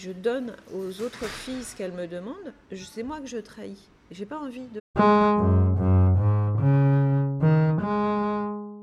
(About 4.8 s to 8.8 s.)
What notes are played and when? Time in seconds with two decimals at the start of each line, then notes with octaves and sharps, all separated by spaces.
4.97 G#3
5.38 F#2
5.78 F#2
6.18 G#2
6.59 C#3
7.41 D#3
7.81 G#3